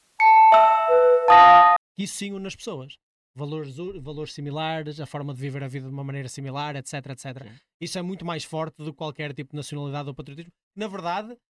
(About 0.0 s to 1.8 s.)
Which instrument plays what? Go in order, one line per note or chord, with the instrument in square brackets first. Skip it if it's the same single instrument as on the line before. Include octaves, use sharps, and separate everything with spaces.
[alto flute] A5 [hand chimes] C#7
[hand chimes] E5 E6
[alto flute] B4
[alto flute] F5 [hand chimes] A5 D#6 A#6